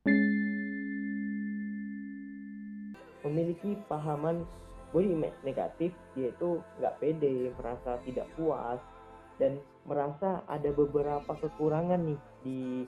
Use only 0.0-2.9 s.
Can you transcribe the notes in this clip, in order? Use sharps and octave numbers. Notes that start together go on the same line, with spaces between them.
G#3 C#4 A6 C7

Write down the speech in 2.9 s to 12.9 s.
memiliki pahaman body image negatif, dia itu nggak pede, merasa tidak puas, dan merasa ada beberapa kekurangan nih di